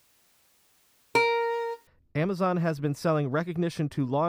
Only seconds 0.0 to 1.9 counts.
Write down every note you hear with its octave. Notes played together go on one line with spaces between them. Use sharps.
A#4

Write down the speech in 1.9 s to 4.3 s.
Amazon has been selling Rekognition to law